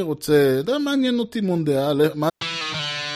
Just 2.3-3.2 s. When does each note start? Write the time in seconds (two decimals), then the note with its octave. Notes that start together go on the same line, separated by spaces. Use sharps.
2.42 E3
2.61 D#3
2.74 D#3
2.79 D3